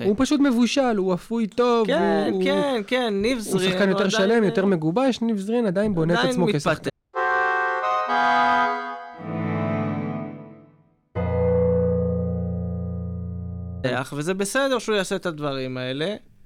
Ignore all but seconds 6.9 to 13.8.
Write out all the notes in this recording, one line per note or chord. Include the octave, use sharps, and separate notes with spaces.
F#4 G4 A4 C5
D#5 F#5 C6 D#6 E6
B3 G#4 F5 B5 C#6 G6
G#2 D3 E3 A3 B3
F2 A#2 B4 D#5 A5 C7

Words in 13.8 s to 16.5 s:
מתפתח, וזה בסדר שהוא יעשה את הדברים האלה.